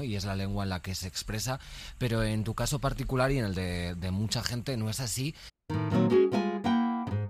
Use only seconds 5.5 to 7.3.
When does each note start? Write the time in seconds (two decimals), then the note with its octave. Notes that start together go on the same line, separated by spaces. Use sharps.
5.70 A2 D#3
5.91 A#2 D#3 F#3 A3 C4 C#5
6.10 G#3 C#4 F#4 G#4
6.32 G3 G#3 F4 D5 G#5
6.64 A#3 E4 F#5 G5
7.07 G#2 C#3